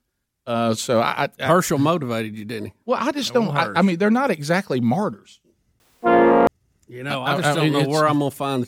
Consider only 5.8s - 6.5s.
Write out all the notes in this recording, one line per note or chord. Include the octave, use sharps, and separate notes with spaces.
C#2 C#3 F3 A#3 F4